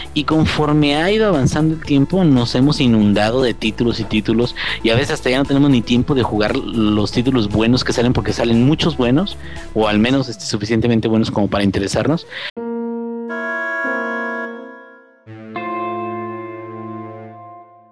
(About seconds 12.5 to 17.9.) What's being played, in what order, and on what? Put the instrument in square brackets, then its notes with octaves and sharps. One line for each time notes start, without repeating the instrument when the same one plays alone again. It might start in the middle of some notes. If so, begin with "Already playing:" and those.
[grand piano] A#3
[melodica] E4 F4 C#5
[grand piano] A#3 C4
[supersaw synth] A2
[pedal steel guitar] F4 C5